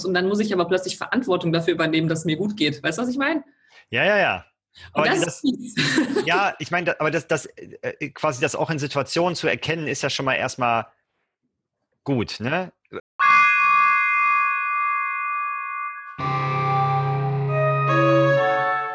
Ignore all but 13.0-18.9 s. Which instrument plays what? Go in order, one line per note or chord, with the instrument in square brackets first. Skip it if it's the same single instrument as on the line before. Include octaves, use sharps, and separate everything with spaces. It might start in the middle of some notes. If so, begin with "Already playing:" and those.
[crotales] C#6 D6 F#6 G#6 C7 D#7
[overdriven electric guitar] C#3 C5 [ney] G5 [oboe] D6
[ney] D#5 [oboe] D#6
[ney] E4 [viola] C#5
[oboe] A4 [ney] F#5